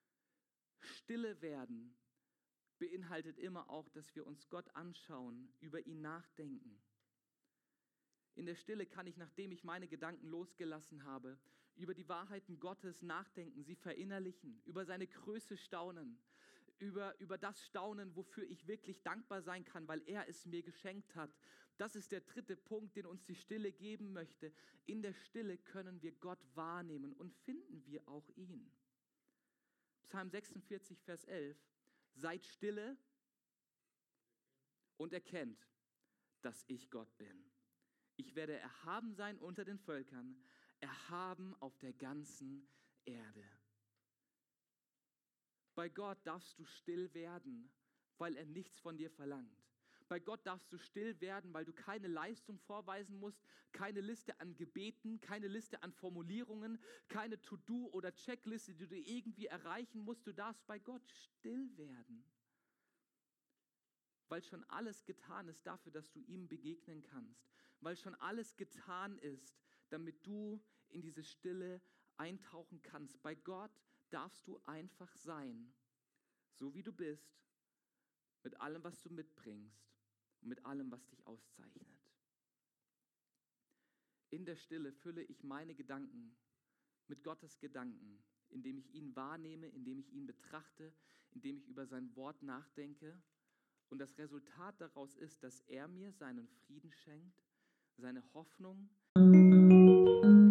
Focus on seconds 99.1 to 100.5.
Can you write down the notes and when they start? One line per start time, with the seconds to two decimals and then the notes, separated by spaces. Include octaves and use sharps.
99.16 F#3
99.34 D#4
99.52 F#3
99.71 F#4
99.87 A#4
100.07 A#4
100.23 G#3